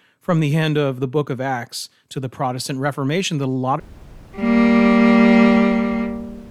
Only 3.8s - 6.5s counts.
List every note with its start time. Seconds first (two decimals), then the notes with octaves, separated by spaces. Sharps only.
4.37 G3 A#3